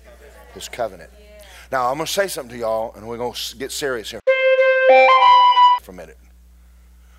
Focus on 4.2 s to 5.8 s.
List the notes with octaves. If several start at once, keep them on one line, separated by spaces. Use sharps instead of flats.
C5
C5
G5
C6
B5
B5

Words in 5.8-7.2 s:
for a minute.